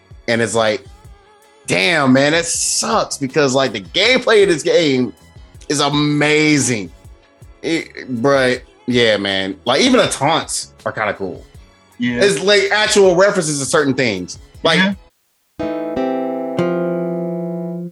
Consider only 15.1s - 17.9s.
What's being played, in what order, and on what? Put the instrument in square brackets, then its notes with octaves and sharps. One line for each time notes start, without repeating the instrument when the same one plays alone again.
[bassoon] E3 [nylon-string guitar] A3 D#4
[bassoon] E3 [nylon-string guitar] C4 G4
[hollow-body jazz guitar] F3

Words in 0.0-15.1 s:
and it's like, damn, man, that sucks because like the gameplay of this game is amazing. it, but yeah, man. Like even the taunts are kind of cool. Yeah. It's like actual references to certain things. Like Yeah.